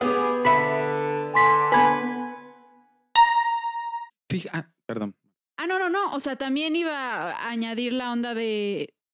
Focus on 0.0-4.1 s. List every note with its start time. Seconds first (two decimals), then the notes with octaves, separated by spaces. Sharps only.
0.01 B3 E4 G4 G#4
0.45 D3 E5 F#5 B5
1.34 D3 G#5 C6 B6
1.72 B3 B4 G#5 B5 G#6
3.16 A#5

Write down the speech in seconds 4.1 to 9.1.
Fija, ah, perdón. Ah, no, no, no. O sea, también iba a añadir la onda de